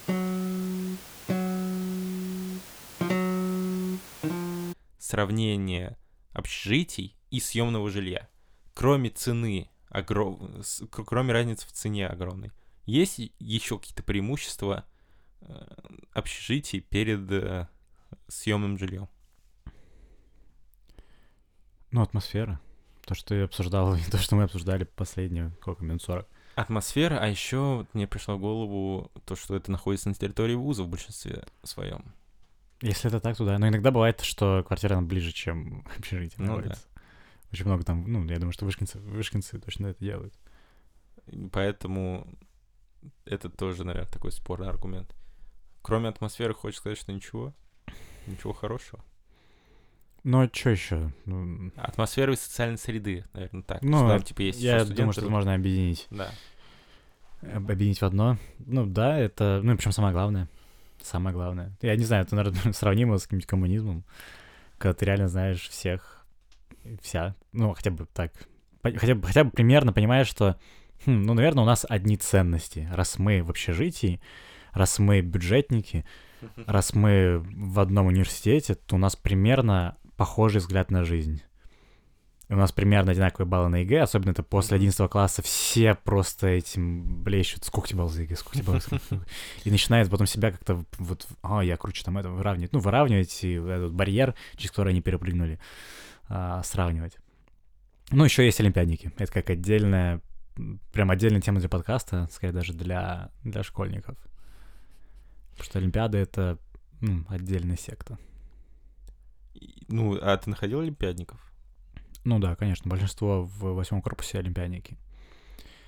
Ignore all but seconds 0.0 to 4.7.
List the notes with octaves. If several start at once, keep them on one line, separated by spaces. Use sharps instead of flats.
F#3
F#3
F3
F#3
D#3
F3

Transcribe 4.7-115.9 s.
сравнения общежитий и съемного жилья. Кроме цены, огром- кроме разницы в цене огромной, есть еще какие-то преимущества э, общежитий перед э, съемным жильем? Ну, атмосфера. То, что я обсуждал, и то, что мы обсуждали последние, сколько, минут 40. Атмосфера, а еще мне пришло в голову то, что это находится на территории вуза в большинстве своем. Если это так, то да. Но иногда бывает, что квартира нам ближе, чем общежитие Ну да. Очень много там, ну, я думаю, что вышкинцы, вышкинцы точно это делают. Поэтому это тоже, наверное, такой спорный аргумент. Кроме атмосферы, хочешь сказать, что ничего? Ничего хорошего. Но что еще? Ну, Атмосфера и социальной среды, наверное, так. Ну, там, типа, есть я думаю, что это можно объединить. Да. Об- Объединить в одно. Ну да, это, ну причем самое главное. Самое главное. Я не знаю, это, наверное, сравнимо с каким-нибудь коммунизмом, когда ты реально знаешь всех, вся, ну хотя бы так, хотя бы, хотя бы примерно понимаешь, что, хм, ну, наверное, у нас одни ценности. Раз мы в общежитии, раз мы бюджетники, раз мы в одном университете, то у нас примерно похожий взгляд на жизнь. У нас примерно одинаковые баллы на ЕГЭ, особенно это после Мгм. 11 класса. Все просто этим блещут. Сколько тебе баллов за ЕГЭ, сколько тебе баллов за ЕГЭ?» И начинает потом себя как-то вот, а, я круче там это выравнивать. Ну, выравнивать и этот барьер, через который они перепрыгнули, а, сравнивать. Ну, еще есть олимпиадники. Это как отдельная, прям отдельная тема для подкаста, скорее даже для, для школьников. Потому что Олимпиада— это ну, отдельная секта. Ну, а ты находил олимпиадников? Ну да, конечно, большинство в восьмом корпусе олимпиадники.